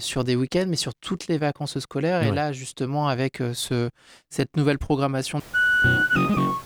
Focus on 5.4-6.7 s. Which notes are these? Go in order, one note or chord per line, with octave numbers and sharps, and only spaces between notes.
F#6
F#2 B2
F#6
C#3 F#3 D#6
G#3 D#6
C#3 F#3 C#6